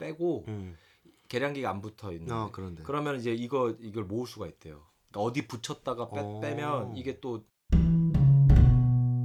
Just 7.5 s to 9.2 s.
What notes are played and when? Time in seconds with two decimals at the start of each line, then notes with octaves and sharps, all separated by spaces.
7.72 E3
8.14 C#3
8.50 C#3
8.56 B2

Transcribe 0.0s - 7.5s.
빼고 음. 계량기가 안 붙어 있는. 아, 그런데. 그러면 이제 이거 이걸 모을 수가 있대요. 그러니까 어디 붙였다가 빼, 어. 빼면 이게 또